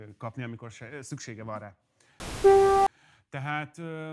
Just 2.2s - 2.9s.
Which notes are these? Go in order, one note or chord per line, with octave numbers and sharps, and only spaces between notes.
G4